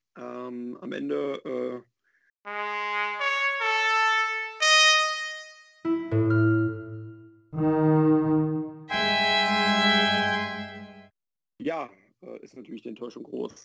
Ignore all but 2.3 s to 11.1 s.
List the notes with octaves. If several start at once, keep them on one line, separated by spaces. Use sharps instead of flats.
G#3
C#5
A4
D#5
E4
A2
F6
D#3
G2 G#3 E5 G5 G#5 C6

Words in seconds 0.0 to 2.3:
Ähm, am Ende,